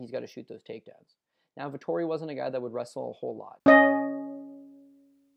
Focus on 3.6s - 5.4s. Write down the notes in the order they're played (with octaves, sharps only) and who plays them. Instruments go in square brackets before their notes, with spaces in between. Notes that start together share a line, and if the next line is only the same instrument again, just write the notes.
[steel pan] C#4 D#5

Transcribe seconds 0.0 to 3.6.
he's got to shoot those takedowns. Now, Vettori wasn't a guy that would wrestle a whole lot.